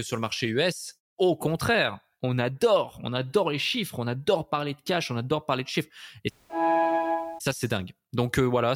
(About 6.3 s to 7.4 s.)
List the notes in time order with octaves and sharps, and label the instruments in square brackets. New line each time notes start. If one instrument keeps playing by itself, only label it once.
[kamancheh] E4 G#5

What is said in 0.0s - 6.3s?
sur le marché US, au contraire, on adore, on adore les chiffres, on adore parler de cash, on adore parler de chiffres. Et